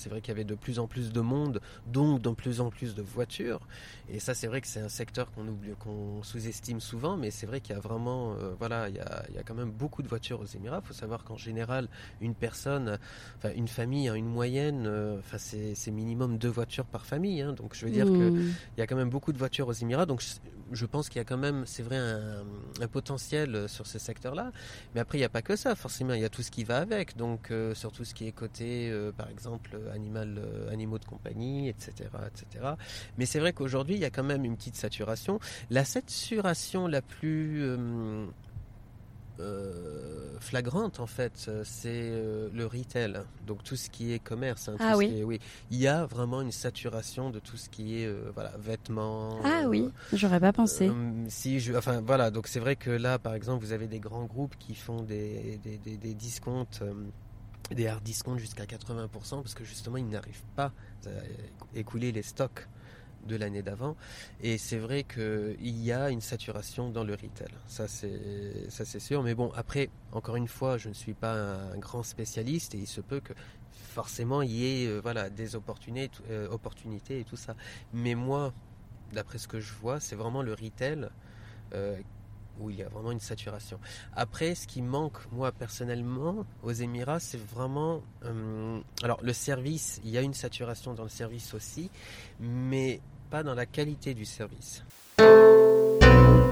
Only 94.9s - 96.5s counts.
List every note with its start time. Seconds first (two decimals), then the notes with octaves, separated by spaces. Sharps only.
95.19 C3 A3
96.01 B1 B3 C4 D5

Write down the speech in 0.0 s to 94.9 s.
C'est vrai qu'il y avait de plus en plus de monde, donc de plus en plus de voitures. Et ça, c'est vrai que c'est un secteur qu'on oublie, qu'on sous-estime souvent, mais c'est vrai qu'il y a vraiment, voilà, il y a, il y a, quand même beaucoup de voitures aux Émirats. Il faut savoir qu'en général, une personne, enfin une famille, hein, une moyenne, enfin c'est minimum deux voitures par famille. Hein. donc je veux dire que qu'il y a quand même beaucoup de voitures aux Émirats. Donc je pense qu'il y a quand même, c'est vrai, un, potentiel sur ce secteur-là. Mais après, il n'y a pas que ça, forcément. Il y a tout ce qui va avec. Donc, euh, sur tout ce qui est côté, euh, par exemple, animal, euh, animaux de compagnie, etc. etc. Mais c'est vrai qu'aujourd'hui, il y a quand même une petite saturation. La saturation la plus euh, flagrante en fait, c'est euh, le retail, donc tout ce qui est commerce. Hein, ah oui. oui. Il y a vraiment une saturation de tout ce qui est euh, voilà vêtements. Ah oui, j'aurais pas pensé. si je, enfin voilà, donc c'est vrai que là, par exemple, vous avez des grands groupes qui font des des, des, des discounts des hard discounts jusqu'à 80% parce que justement ils n'arrivent pas à écouler les stocks de l'année d'avant. Et c'est vrai qu'il y a une saturation dans le retail. Ça, c'est, sûr. Mais bon, après, encore une fois, je ne suis pas un grand spécialiste et il se peut que forcément il y ait euh, voilà, des opportunités, euh, opportunités et tout ça. Mais moi, d'après ce que je vois, c'est vraiment le retail euh, où il y a vraiment une saturation. Après, ce qui manque, moi personnellement, aux Émirats, c'est vraiment... alors, le service, il y a une saturation dans le service aussi, mais pas dans la qualité du service.